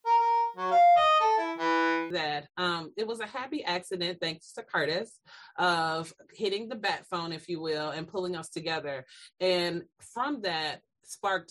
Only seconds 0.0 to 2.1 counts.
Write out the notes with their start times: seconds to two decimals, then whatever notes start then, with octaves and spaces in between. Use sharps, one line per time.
0.06 A#4
0.19 A#4
0.57 F#3
0.71 F5
0.96 D#5
1.20 A4
1.38 E4
1.57 E3